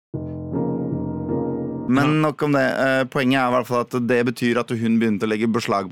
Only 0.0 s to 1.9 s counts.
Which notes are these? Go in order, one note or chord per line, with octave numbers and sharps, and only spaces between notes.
F1
F2 C#3 F3 A#3
F1
F2 C#3 F3 A#3